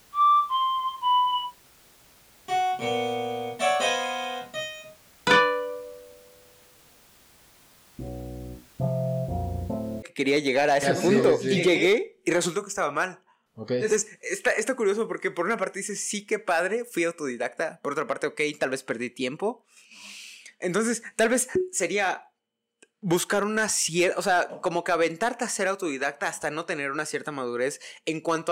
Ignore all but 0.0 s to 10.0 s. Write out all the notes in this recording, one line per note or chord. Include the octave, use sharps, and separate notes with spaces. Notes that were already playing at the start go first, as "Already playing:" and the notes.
D6
C6
B5
F#4
A#2 B3
C#5 D5 E5 F#5 A5
B3 B4 C5 D#5 F5 G#5
D#5
B4 D5
B1
C3 F3
B1 F2 A#2
D1 A2 A3 C4